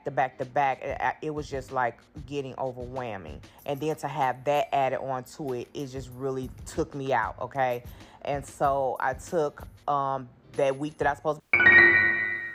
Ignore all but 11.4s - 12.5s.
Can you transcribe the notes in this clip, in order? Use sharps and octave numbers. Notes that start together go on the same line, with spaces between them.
D7
F#6
A#6
D7
B6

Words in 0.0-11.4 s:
to back to back. It was just like getting overwhelming. And then to have that added on to it, it just really took me out, okay? And so I took um, that week that I was supposed